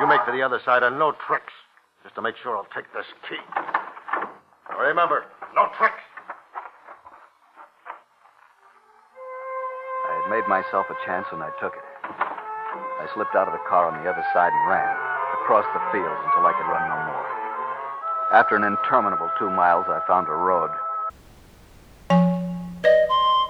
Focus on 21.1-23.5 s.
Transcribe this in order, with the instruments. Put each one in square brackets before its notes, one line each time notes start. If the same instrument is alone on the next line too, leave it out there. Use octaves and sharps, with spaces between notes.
[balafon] F3 G#5
[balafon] B4 D5 [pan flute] D#5
[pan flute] C6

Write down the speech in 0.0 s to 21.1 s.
You make for the other side and no tricks. Just to make sure I'll take this key. Now remember, no tricks. I had made myself a chance and I took it. I slipped out of the car on the other side and ran across the fields until I could run no more. After an interminable two miles, I found a road.